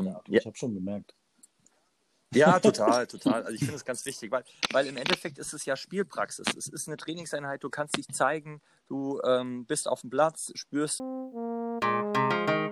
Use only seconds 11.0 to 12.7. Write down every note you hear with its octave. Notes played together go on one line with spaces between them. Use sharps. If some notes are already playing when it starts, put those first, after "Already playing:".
Already playing: C4
A#3
A#2 G#3
C3
F3
D#3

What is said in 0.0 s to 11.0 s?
Ähm, ja. Ich habe schon gemerkt. Ja, total, total. Also ich finde es ganz wichtig, weil, weil im Endeffekt ist es ja Spielpraxis. Es ist eine Trainingseinheit, du kannst dich zeigen, du ähm, bist auf dem Platz, spürst